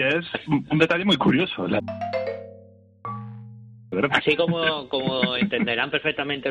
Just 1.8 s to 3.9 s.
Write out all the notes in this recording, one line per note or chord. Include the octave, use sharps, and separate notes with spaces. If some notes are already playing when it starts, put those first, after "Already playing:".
Already playing: G2 G3 A#3
E5
F5
C5 E5
A#4 C#5
A#2 G#3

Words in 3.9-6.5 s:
verdad. Así como, como entenderán perfectamente